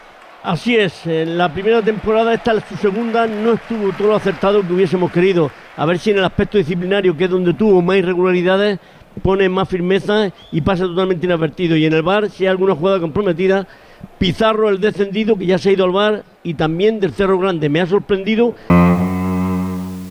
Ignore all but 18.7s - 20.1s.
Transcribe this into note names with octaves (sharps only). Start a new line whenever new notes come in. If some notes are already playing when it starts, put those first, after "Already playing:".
Already playing: F2
F#2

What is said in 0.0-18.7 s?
Así es, en la primera temporada, esta su segunda, no estuvo todo lo acertado que hubiésemos querido. A ver si en el aspecto disciplinario, que es donde tuvo más irregularidades, pone más firmeza y pasa totalmente inadvertido. Y en el bar, si hay alguna jugada comprometida, Pizarro el descendido, que ya se ha ido al bar, y también del Cerro Grande. Me ha sorprendido